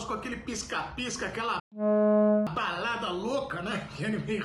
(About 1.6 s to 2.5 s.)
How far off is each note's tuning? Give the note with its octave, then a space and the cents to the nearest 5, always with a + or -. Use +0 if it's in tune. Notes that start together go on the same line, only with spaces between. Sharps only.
G#3 +30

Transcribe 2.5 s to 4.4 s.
balada louca, né? Que a NBA